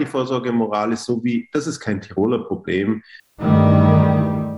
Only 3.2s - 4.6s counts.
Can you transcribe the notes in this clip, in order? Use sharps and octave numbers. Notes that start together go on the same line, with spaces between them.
E2 G2 D#3 E3 G3 A3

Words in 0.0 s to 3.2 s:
Die Vorsorgemoral ist so wie, das ist kein Tiroler Problem,